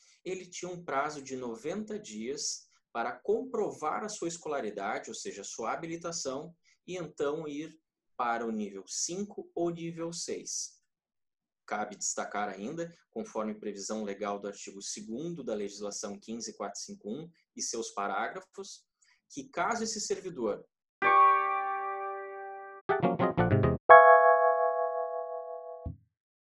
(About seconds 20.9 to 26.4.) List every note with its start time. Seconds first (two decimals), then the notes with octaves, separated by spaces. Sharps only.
21.02 G4 D5 C#6
22.89 G4 G#4 E5 F#5 G5 A5
23.03 F3 F#3 A#3 C#4
23.19 F3 F#3 C4 F4 G#4 D#5
23.38 A#1 F3 A4 D5 F#5
23.51 G#2 C3
23.63 E2 C3 G#3 D#5
23.89 B4 E5 F5 G#5 C#6 G#6